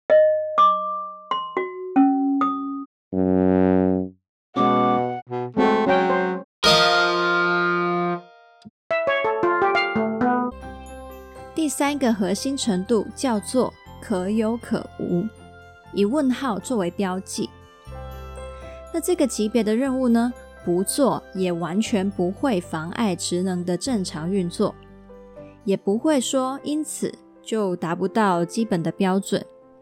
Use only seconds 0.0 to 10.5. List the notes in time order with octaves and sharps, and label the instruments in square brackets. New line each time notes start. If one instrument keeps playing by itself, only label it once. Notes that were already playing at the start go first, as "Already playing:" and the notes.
[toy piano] D#5
D6
C6
F#4
C#4
D#6
[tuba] F#2
[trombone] B2 [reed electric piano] G#3 B3 C#4 [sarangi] F#5 [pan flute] D6
[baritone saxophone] B2
[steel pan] G#3 C4 F#4 [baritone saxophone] A3
[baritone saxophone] F#3 [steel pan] C#4 G5
[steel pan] C5
[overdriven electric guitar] F3 [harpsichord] A#4 D#5 F5
[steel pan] E5
C#5
A4
F4
G4
F5
A3
B3